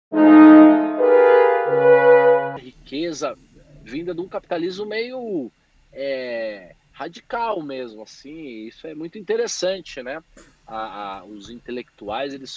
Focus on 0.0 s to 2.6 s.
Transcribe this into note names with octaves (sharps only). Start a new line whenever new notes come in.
F3 G#3 A3 D#4
F4 G4 G#4 A#4 B4
C#3 B4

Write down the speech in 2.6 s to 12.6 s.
riqueza vinda de um capitalismo meio é, radical mesmo, assim, isso é muito interessante, né? A, a, os intelectuais eles